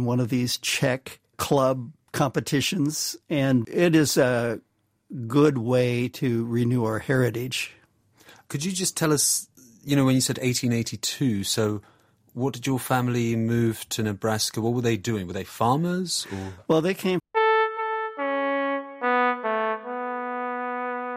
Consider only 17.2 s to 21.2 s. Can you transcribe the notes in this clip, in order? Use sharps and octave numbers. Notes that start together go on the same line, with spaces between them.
A4
A4
C#4
B3
A3
B3